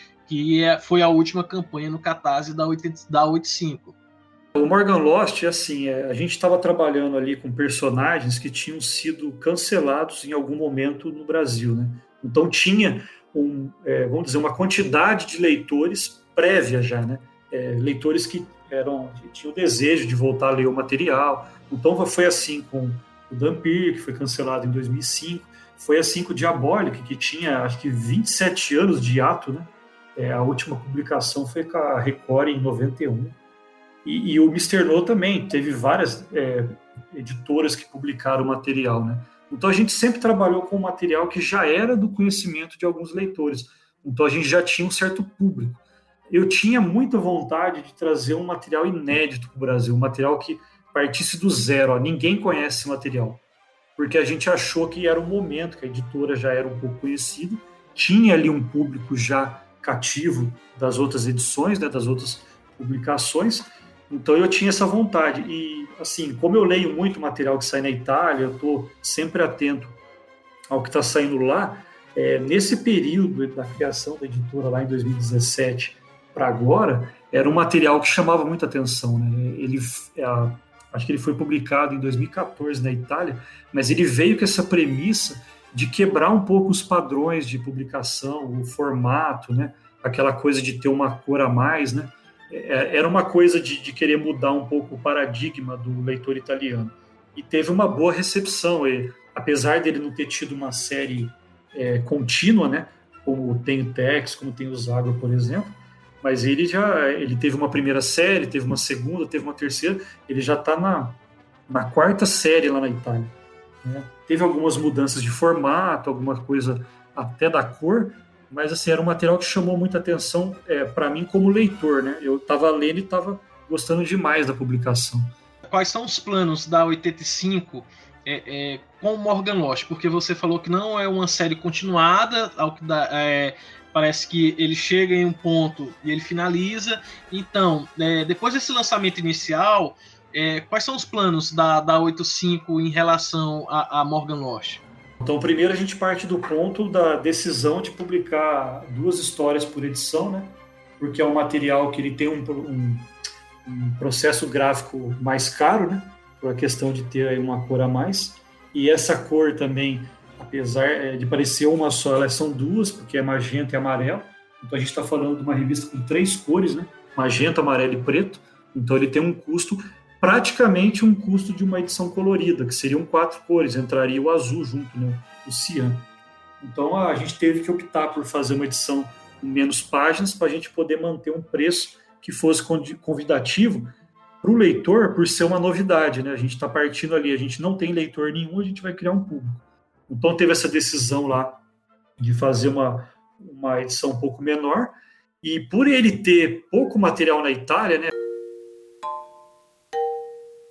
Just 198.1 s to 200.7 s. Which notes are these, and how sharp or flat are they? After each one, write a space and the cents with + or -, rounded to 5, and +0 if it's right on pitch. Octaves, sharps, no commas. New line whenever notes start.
F4 +20 A#4 +0
D#5 -35 A5 +0 C6 -20
A#4 +15 G5 +0